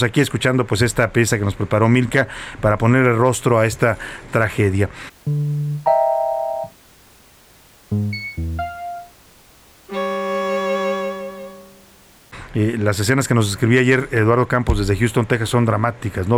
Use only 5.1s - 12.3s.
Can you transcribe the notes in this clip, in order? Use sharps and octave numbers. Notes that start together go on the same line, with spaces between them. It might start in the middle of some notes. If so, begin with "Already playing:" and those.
D3
D#5 E5 G5 A#5
G#2
C#7
E2
F5
G3 C#5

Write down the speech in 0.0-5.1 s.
aquí escuchando pues esta pieza que nos preparó Milka para poner el rostro a esta tragedia.